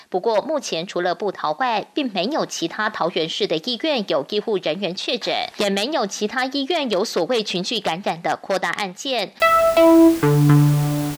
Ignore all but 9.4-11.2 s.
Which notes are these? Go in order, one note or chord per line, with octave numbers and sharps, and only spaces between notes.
E5
E4
D3
D3